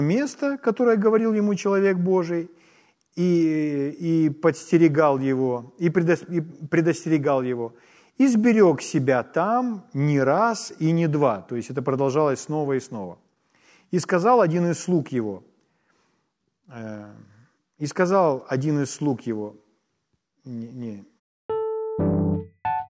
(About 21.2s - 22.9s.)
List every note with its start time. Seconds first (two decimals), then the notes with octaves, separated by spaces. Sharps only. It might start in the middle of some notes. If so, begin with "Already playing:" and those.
21.50 A4
21.99 F#2 E3 G3 D4
22.65 F#5 A5